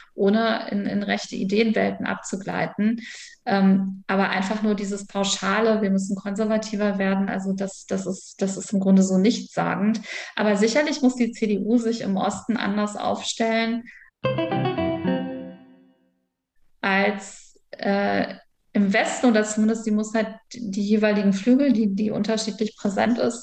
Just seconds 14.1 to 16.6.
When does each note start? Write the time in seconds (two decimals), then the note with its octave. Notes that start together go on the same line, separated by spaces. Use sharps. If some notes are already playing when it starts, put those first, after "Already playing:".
14.24 C2 C5
14.38 E4
14.51 C3 E3 G3 G4
14.65 F#4
14.78 F#2 E4
15.04 F#3 C4